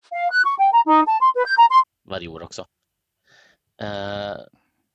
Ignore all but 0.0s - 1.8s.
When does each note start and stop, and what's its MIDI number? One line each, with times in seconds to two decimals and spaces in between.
0.12 0.31 77
0.31 0.41 90
0.45 0.55 85
0.59 0.69 79
0.72 0.81 82
0.86 1.00 63
1.06 1.16 81
1.21 1.30 84
1.34 1.45 71
1.45 1.55 91
1.57 1.66 82
1.70 1.77 84